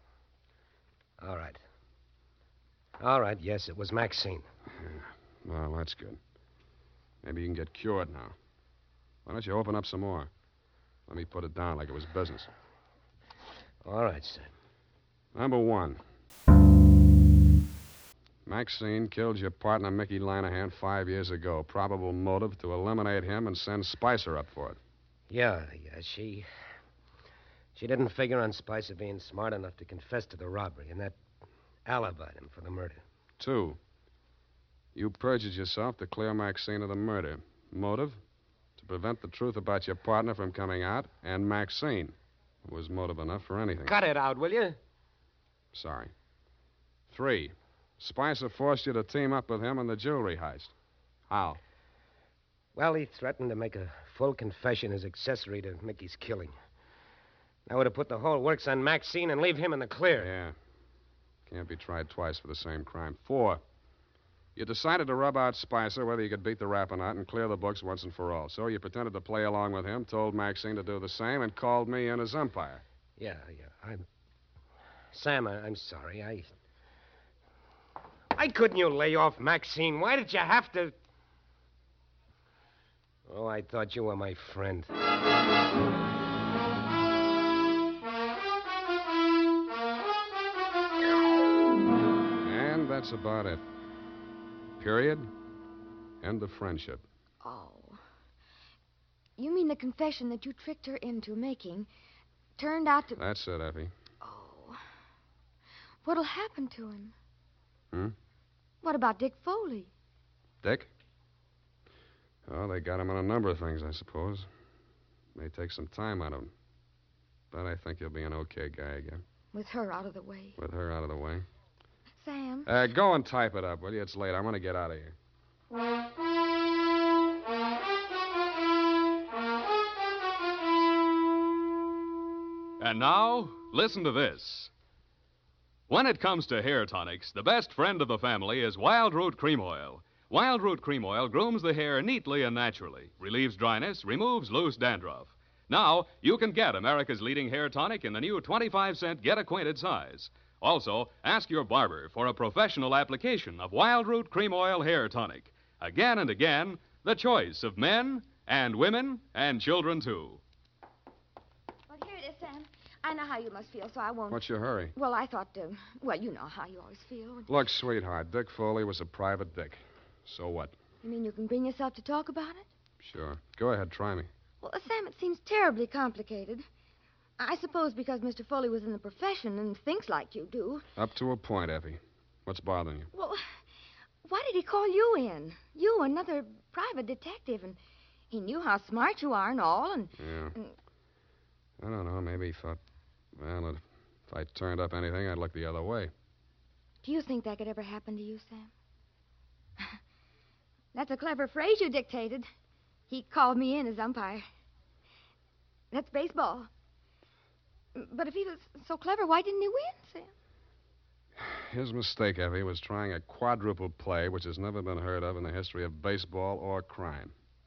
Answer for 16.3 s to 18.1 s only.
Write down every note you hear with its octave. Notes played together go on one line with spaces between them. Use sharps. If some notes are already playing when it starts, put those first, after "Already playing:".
D2 G2